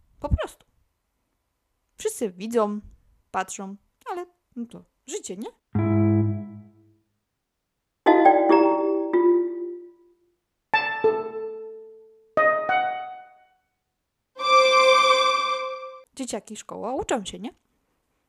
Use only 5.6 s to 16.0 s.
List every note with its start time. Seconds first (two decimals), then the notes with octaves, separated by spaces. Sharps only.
5.75 G#2 E4
8.06 D#4 E4 F#4 D#5 F5 A5
8.25 D5 G5
8.49 E4 G4 D5 A#5
9.13 F4
10.74 A5
11.04 A4
12.37 D#5
12.69 F#5
14.40 C5 D6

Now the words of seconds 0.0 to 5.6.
Po prostu. Wszyscy widzą, patrzą, ale no to życie, nie?